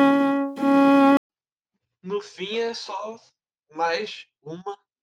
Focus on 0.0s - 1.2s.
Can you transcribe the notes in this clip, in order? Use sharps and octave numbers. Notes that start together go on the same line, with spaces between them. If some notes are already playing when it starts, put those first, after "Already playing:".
Already playing: C#4
C#4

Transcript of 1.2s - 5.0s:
No fim, é só mais uma